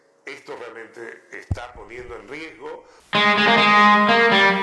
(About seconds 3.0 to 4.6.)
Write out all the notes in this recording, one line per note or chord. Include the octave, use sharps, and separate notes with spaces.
G#3
G#3
A#3
G#3
A#3
G3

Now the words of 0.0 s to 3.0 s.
esto realmente está poniendo en riesgo